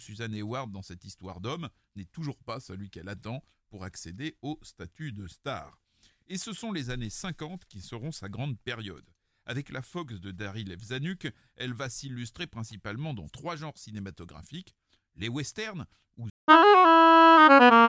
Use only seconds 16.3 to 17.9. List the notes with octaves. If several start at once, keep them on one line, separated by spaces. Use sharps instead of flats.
D#4
E4
G#4
F#4
E4
D#4
C#4
B3
A#3